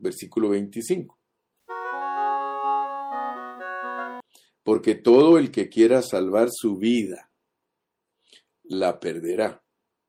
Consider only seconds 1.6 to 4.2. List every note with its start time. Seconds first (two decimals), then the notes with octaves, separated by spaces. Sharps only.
1.69 F#4 A#4
1.84 B4
1.92 C#4
2.01 C#5
2.16 G#4
2.40 G#4
2.63 C#4
2.88 C#4
3.11 B3 D#5
3.36 F#4
3.59 F#4 C#5
3.83 B3
3.98 F5